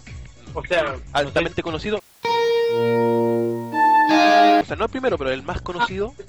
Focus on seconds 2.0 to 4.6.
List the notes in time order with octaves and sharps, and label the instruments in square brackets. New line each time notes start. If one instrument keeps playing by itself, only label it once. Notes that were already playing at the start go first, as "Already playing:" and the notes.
[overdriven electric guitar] A#4
[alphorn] A#2
[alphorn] D#4 [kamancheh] A5
[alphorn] D#4 [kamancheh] G4 F5 [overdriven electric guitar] G#4 D#5